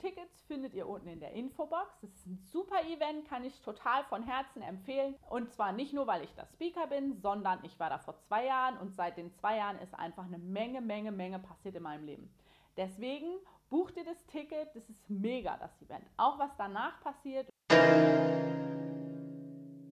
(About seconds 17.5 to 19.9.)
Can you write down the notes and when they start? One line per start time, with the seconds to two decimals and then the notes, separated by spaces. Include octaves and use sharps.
17.70 C#3 E3 D#4 F4 A#4 C5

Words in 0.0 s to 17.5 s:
Tickets findet ihr unten in der Infobox. Das ist ein super Event, kann ich total von Herzen empfehlen. Und zwar nicht nur, weil ich da Speaker bin, sondern ich war da vor zwei Jahren und seit den zwei Jahren ist einfach eine Menge, Menge, Menge passiert in meinem Leben. Deswegen bucht ihr das Ticket, das ist mega, das Event. Auch was danach passiert